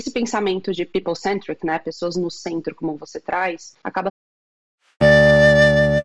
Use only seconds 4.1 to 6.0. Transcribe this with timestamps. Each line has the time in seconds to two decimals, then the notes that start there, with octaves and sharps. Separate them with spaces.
5.01 D2 D5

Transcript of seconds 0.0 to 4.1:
esse pensamento de people-centric, né, pessoas no centro, como você traz, acaba